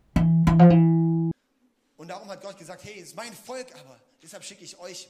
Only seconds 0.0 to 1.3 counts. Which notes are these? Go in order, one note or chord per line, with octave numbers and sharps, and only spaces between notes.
E3
E3
F3
E3